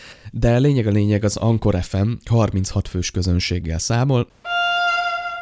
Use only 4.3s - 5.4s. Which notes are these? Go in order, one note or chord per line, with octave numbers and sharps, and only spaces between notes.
F5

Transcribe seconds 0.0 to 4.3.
De lényeg a lényeg, az Anchor FM 36 fős közönséggel számol.